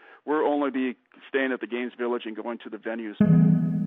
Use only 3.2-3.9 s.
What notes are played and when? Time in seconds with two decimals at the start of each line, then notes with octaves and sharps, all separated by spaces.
3.21 G#3
3.24 E3
3.28 G3
3.32 B3